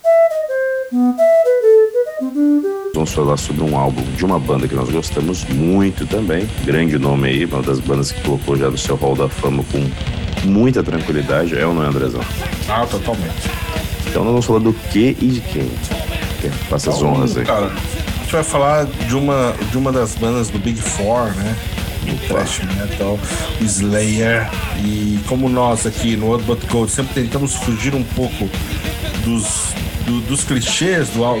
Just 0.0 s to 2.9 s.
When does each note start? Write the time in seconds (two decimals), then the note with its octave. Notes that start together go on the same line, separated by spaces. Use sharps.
0.04 E5
0.30 D#5
0.49 C5
0.91 B3
1.18 E5
1.45 B4
1.62 A4
1.94 B4
2.06 D#5
2.20 C4
2.34 D4
2.63 G4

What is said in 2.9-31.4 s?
vamos falar sobre um álbum de uma banda que nós gostamos muito também. Grande nome aí, uma das bandas que colocou já no seu hall da fama com muita tranquilidade. É ou não é, Andrezão? Ah, totalmente. Então, nós vamos falar do que e de quem. Passa as então, honras aí. Cara, a gente vai falar de uma, de uma das bandas do Big Four, né? Do thrash metal, Slayer. E como nós aqui no Old But Gold sempre tentamos fugir um pouco dos, do, dos clichês do,